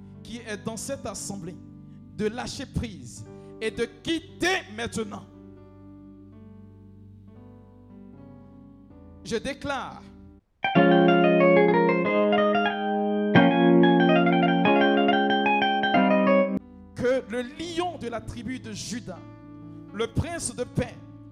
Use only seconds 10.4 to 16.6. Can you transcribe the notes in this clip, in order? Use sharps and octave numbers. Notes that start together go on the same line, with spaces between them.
G5
F3 G#3 C#4 F4 F5
G5
F5
D#5
C#5
G#4
G#4
A#4
C5
G#3 D#4 C5
F5
D#5
F5
G#5
G5
F3 A#3 C#4 F4 G5
G#5
G#5
G5
D#5
F5
F5
G5
F5
G5
G#3 C#4 F4 G#5
F5
G5
F5
F5
G5
G5
G#5
G5
G5
G3 C4 D#4 F5
D#5
C#5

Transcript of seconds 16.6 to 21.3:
que le lion de la tribu de Judas, le prince de paix,